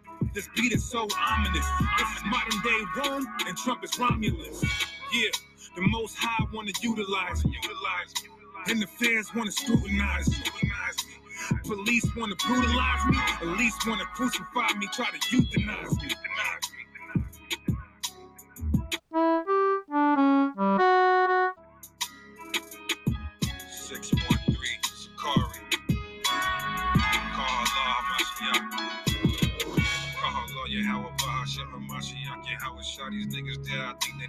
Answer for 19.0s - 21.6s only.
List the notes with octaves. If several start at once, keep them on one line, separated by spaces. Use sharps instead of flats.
E4
G4
D4
C#4
G3
F#4
F#4